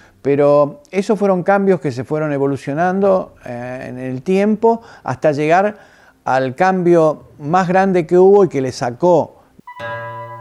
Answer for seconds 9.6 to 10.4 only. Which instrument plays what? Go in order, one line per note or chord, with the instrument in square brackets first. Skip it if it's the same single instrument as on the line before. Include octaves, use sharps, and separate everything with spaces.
[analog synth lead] B5
[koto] A#2